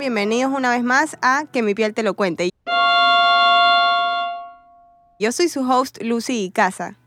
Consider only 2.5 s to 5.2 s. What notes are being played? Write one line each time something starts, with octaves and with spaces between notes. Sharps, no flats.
F5 C#6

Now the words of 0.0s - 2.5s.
Bienvenidos una vez más a Que mi piel te lo cuente.